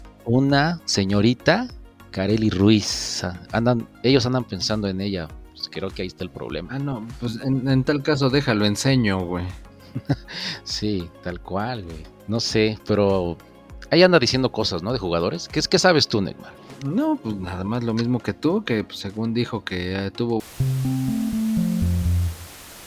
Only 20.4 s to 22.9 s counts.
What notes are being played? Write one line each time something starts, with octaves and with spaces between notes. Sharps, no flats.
C3
C4
A3
A3
F3
F2
F2